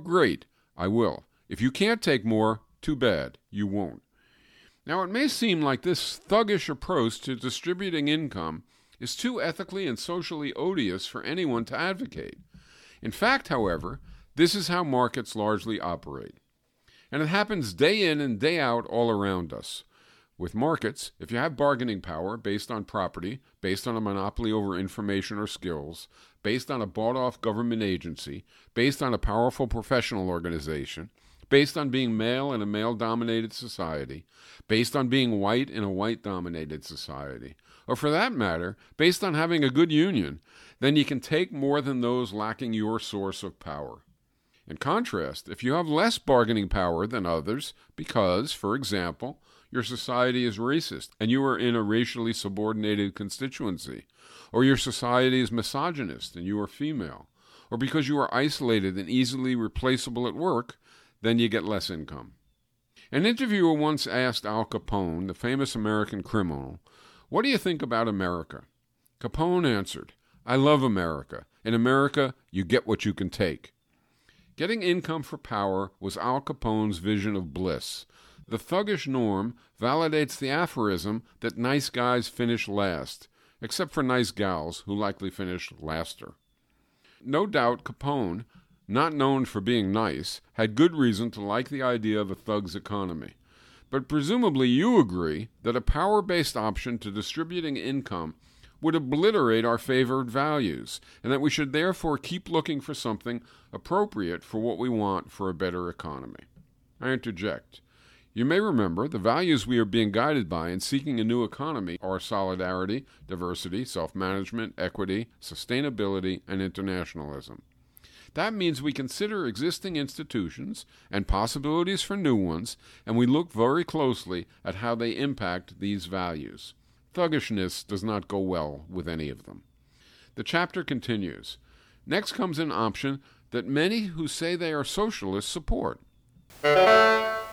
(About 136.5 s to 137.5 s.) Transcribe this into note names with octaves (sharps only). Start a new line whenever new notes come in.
D3
F#3
A3